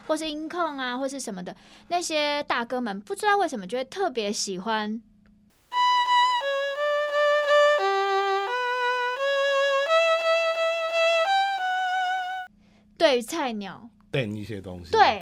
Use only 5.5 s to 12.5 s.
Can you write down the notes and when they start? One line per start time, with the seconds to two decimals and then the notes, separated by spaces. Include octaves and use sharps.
5.74 B5
6.09 B5
6.44 C#5
6.78 D5
7.12 D5
7.47 D5
7.81 G4
8.50 B4
9.19 C#5
9.89 E5
10.23 E5
10.58 E5
10.93 E5
11.28 G5
11.62 F#5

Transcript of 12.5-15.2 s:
对于菜鸟，电一些东西，对。